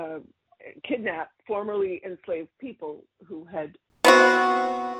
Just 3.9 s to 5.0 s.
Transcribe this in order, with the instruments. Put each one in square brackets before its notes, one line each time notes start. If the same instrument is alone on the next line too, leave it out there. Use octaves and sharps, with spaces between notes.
[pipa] B3 C4 F#4